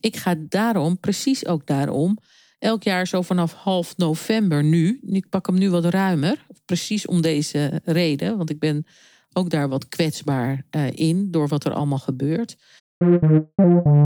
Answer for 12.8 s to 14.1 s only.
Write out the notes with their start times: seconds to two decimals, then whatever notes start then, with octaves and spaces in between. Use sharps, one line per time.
13.01 F3
13.22 D#3
13.59 G3
13.64 F3
13.86 D3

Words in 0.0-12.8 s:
Ik ga daarom, precies ook daarom, elk jaar zo vanaf half november nu, ik pak hem nu wat ruimer, precies om deze reden, want ik ben ook daar wat kwetsbaar eh, in door wat er allemaal gebeurt,